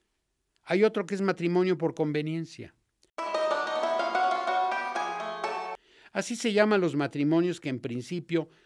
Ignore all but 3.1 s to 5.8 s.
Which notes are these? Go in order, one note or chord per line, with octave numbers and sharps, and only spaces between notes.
E4 E5
G#3
D#4 D#5
F#3 D4 D5
D#4 D#5
B3
E4 E5
C#4 F4 F5
F#4 F#5
C#4
F4 F5
G3 F#4 F#5
B3 G4 G5
F3 G#4 G#5
A3
F#3 A4 A5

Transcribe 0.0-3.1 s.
Hay otro que es matrimonio por conveniencia.